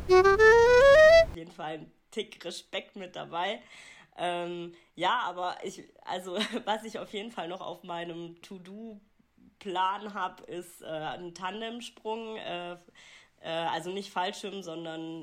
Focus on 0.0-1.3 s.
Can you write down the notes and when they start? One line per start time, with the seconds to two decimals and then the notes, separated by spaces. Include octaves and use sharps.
0.09 F#4
0.23 G4
0.37 A4
0.52 A#4
0.67 B4
0.81 C#5
0.95 D#5
1.10 E5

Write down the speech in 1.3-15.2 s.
jeden Fall ein Tick Respekt mit dabei. Ähm, ja, aber ich, also was ich auf jeden Fall noch auf meinem To-Do Plan habe, ist äh, ein Tandemsprung. Äh, äh, also nicht Fallschirm, sondern,